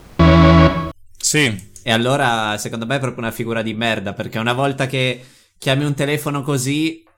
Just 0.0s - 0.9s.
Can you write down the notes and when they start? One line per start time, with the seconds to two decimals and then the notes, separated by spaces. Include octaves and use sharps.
0.19 E2 E3 C#4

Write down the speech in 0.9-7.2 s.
Sì, E allora, secondo me, è proprio una figura di merda. Perché una volta che chiami un telefono così,